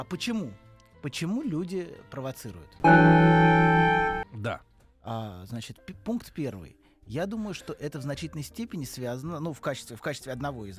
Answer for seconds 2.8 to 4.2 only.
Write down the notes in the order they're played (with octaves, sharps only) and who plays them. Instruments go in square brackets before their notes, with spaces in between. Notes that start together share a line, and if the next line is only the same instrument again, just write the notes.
[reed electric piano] E3 F#3 [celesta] D4 C#5 F#6 [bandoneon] A4 G5 [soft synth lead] G#5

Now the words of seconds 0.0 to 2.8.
А почему? Почему люди провоцируют?